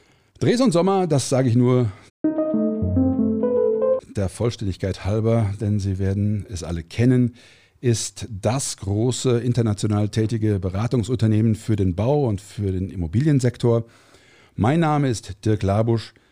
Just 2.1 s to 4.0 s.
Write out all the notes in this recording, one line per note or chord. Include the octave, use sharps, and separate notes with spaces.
D#4
D#5
A3
F#2
C4
A3
B4
A4
C5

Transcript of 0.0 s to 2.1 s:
Dres und Sommer, das sage ich nur